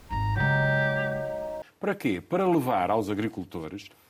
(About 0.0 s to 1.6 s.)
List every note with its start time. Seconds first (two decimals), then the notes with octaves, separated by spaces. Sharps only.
0.10 G#1 D#2 A#5
0.36 C#3 F#3 G#3 D#4 G4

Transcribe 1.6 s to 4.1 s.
Para quê? Para levar aos agricultores